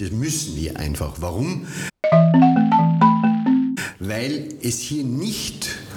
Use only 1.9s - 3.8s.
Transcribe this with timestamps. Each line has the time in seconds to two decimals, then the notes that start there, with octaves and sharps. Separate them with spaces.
2.04 D#5
2.12 E3 E5
2.34 C4
2.42 F#5
2.56 A3
2.72 A5
2.79 E3
3.01 A3 B5
3.24 A3
3.46 C4